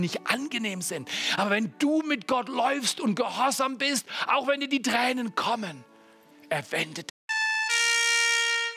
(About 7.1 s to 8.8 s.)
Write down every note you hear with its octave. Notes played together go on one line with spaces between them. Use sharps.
A5
A#4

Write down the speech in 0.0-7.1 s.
nicht angenehm sind. Aber wenn du mit Gott läufst und gehorsam bist, auch wenn dir die Tränen kommen, er wendet